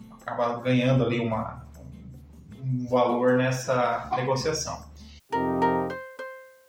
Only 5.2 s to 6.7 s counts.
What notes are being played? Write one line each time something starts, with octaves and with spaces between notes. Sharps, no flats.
F2 C3 F3 D#4 G4 A#4
A#4
C5
C5